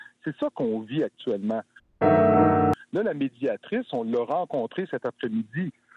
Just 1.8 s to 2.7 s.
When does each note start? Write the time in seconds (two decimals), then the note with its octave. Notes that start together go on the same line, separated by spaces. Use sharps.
2.01 G2 D#3 F#3 A3 E5
2.32 G2 D#3 F#3 A3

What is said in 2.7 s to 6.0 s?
Là, la médiatrice, on l'a rencontrée cet après-midi.